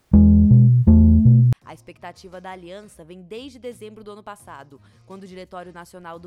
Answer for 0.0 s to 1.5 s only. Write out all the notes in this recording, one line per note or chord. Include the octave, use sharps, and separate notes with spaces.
E2 G#3
B2
E2 A3
B2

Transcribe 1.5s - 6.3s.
A expectativa da aliança vem desde dezembro do ano passado, quando o Diretório Nacional do